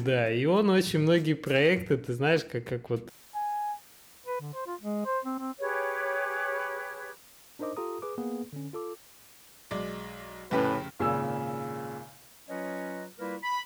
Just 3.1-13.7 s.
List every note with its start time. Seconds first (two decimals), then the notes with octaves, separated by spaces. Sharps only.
3.34 G#5
4.26 B4
4.41 D3
4.54 C5
4.67 F4
4.80 G#3
5.06 C5
5.24 C4
5.39 C4
5.59 G4 G#4 B4 C#5
7.59 D4 D#4 A#4 C5 D#5 D6
7.77 F4 G4 A4 A#5 D#6
8.02 G#4 B4 D6
8.18 A#3 B3 G#4 B4
8.53 D3 C#4
8.73 F4 A4 D6
9.71 B1 G#3 D5
10.51 F1 A2 C#3 C#4 G4 B4
10.99 G#1 A#2 C#3 G#5 E6
12.49 F#3 C#4 F4 B4 C#5 D#5
13.19 G3 A#3 E4 F4 A#4 B4
13.43 B5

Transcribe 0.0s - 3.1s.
да, и он очень многие проекты, ты знаешь, как, как вот